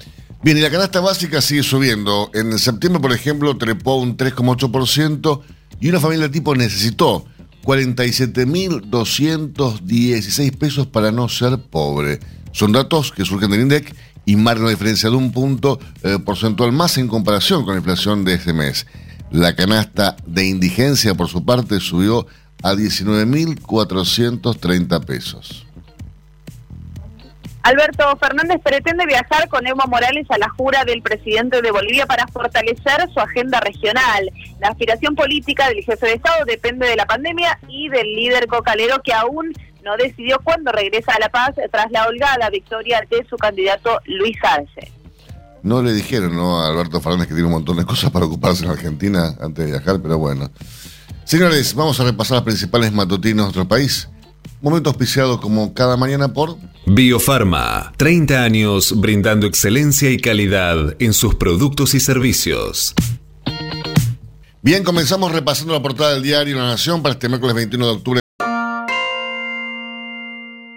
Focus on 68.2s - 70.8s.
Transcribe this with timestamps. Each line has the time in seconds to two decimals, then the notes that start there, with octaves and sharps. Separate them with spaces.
68.40 A#3 A#4 D5 F5
68.88 C5 B5 C7 F7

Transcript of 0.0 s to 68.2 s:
Bien, y la canasta básica sigue subiendo. En septiembre, por ejemplo, trepó un 3,8% y una familia tipo necesitó 47.216 pesos para no ser pobre. Son datos que surgen del INDEC y marcan una diferencia de un punto eh, porcentual más en comparación con la inflación de este mes. La canasta de indigencia, por su parte, subió a 19.430 pesos. Alberto Fernández pretende viajar con Evo Morales a la jura del presidente de Bolivia para fortalecer su agenda regional. La aspiración política del jefe de Estado depende de la pandemia y del líder cocalero que aún no decidió cuándo regresa a La Paz tras la holgada victoria de su candidato Luis Arce. No le dijeron ¿no? a Alberto Fernández que tiene un montón de cosas para ocuparse en Argentina antes de viajar, pero bueno. Señores, vamos a repasar los principales matutinos de nuestro país. Momento auspiciado como cada mañana por Biofarma, 30 años brindando excelencia y calidad en sus productos y servicios. Bien, comenzamos repasando la portada del diario La Nación para este miércoles 21 de octubre